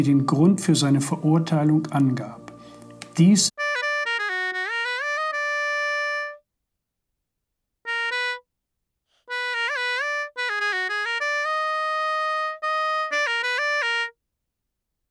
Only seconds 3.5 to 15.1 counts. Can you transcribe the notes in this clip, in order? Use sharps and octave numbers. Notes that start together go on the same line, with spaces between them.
D5
B4
D5
A#4
G#4
F#4
F#4
A#4
B4
D5
D#5
D5
A#4
B4
B4
A#4
D5
B4
D5
B4
G#4
G#4
F#4
G#4
A#4
D5
D#5
D#5
D5
A#4
B4
D5
A#4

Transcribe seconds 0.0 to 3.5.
den Grund für seine Verurteilung angab. Dies